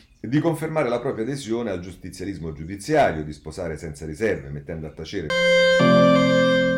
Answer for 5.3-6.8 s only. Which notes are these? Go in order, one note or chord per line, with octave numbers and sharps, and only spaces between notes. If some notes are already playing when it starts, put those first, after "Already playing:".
Already playing: F3 C5
C3 F3 A3 C4 D5
C5